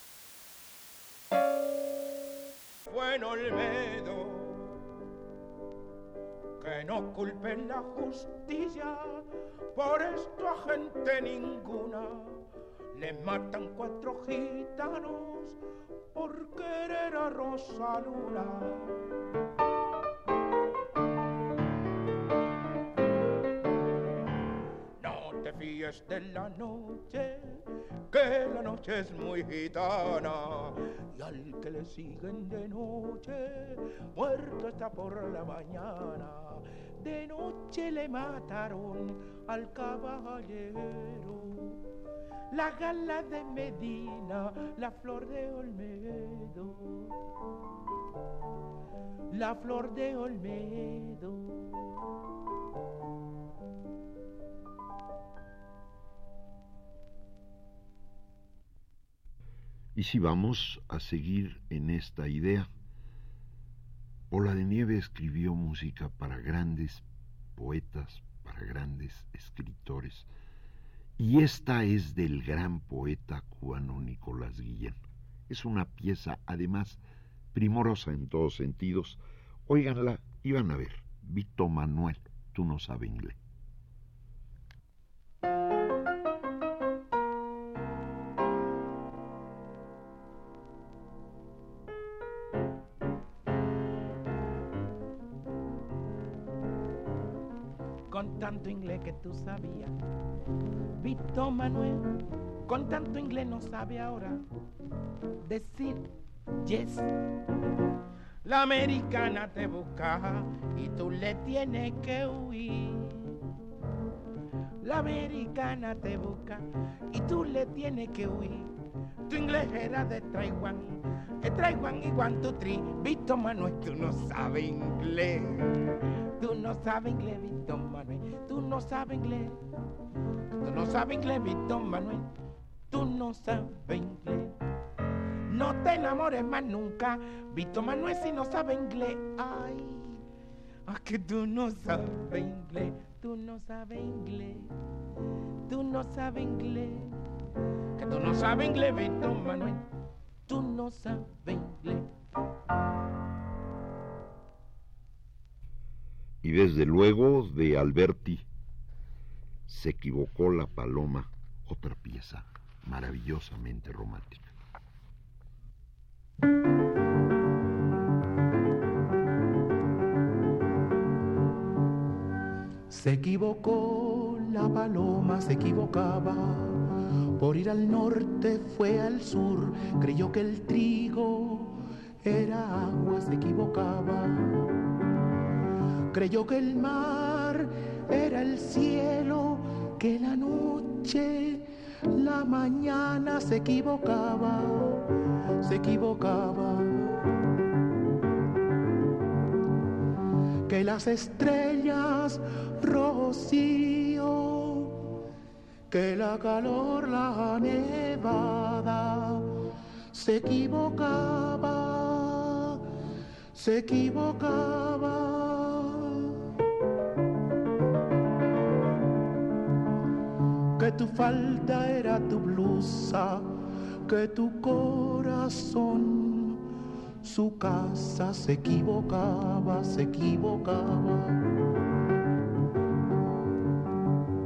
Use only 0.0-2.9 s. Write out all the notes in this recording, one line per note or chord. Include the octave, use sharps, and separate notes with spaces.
C#4 D5 F5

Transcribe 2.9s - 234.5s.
fue en Olmedo que no culpen la justicia, por esto a gente ninguna le matan cuatro gitanos por querer a Rosaluna. No te fíes de la noche, que la noche es muy gitana y al que le siguen de noche, muerto está por la mañana. De noche le mataron al caballero, la gala de Medina, la flor de Olmedo, la flor de Olmedo. Y si vamos a seguir en esta idea, Pola de Nieve escribió música para grandes poetas, para grandes escritores, y esta es del gran poeta cubano Nicolás Guillén. Es una pieza, además, primorosa en todos sentidos. Óiganla y van a ver. Vito Manuel, tú no sabes inglés. Tanto inglés que tú sabías. Vito Manuel, con tanto inglés no sabe ahora decir yes. La americana te busca y tú le tienes que huir. La americana te busca y tú le tienes que huir. Tu inglés era de Taiwán, que Taiwán y three. Vito Manuel, tú no sabes inglés. Tú no sabes inglés, Vito Manuel. Tú no sabes inglés. Tú no sabes inglés, Vito Manuel. Tú no sabes inglés. No te enamores más nunca, Vito Manuel, si no sabes inglés. Ay, ah, que tú no sabes inglés. Tú no sabes inglés. Tú no sabes inglés. Que tú no sabes inglés, Vito Manuel. Tú no sabes inglés. Y desde luego de Alberti se equivocó la paloma, otra pieza maravillosamente romántica. Se equivocó la paloma, se equivocaba. Por ir al norte fue al sur, creyó que el trigo era agua, se equivocaba. Creyó que el mar era el cielo, que la noche, la mañana se equivocaba, se equivocaba. Que las estrellas rocío, que la calor, la nevada, se equivocaba, se equivocaba. Que tu falda era tu blusa, que tu corazón, su casa se equivocaba, se equivocaba.